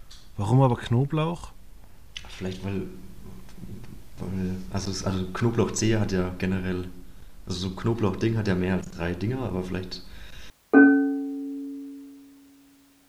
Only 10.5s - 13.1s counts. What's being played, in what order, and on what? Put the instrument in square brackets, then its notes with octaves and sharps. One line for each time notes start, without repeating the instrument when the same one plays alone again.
[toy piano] C#4 A4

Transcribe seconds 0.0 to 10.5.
Warum aber Knoblauch? Vielleicht, weil, weil also, es, also Knoblauchzehe hat ja generell, also so ein Knoblauchding hat ja mehr als drei Dinger, aber vielleicht